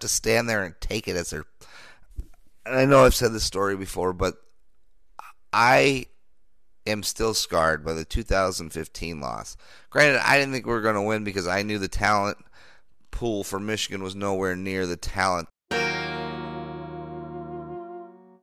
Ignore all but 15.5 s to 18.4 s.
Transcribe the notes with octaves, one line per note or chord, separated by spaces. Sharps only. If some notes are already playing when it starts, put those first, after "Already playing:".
D#2 F#3 A#3 F4 A#4 G5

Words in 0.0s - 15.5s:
to stand there and take it as their. I know I've said this story before, but I am still scarred by the 2015 loss. Granted, I didn't think we were going to win because I knew the talent pool for Michigan was nowhere near the talent